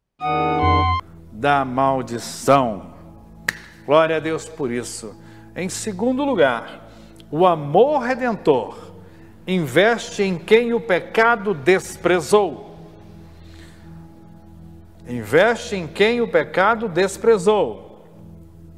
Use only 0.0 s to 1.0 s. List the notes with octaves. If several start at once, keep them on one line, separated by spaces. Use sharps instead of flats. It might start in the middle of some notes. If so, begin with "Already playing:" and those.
E2 D#3 D4 F#5 D#6
F2 C6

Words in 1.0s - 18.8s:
da maldição. Glória a Deus por isso. Em segundo lugar, o amor redentor investe em quem o pecado desprezou. Investe em quem o pecado desprezou.